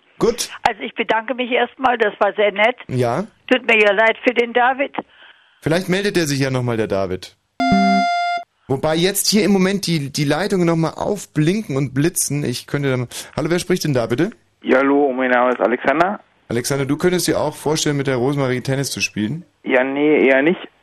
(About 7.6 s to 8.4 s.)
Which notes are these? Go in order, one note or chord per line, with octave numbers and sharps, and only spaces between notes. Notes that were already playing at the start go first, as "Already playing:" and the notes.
Already playing: C4 F5
G3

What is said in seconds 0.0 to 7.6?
Gut. Also ich bedanke mich erstmal, das war sehr nett. Ja. Tut mir ja leid für den David. Vielleicht meldet er sich ja nochmal, der David.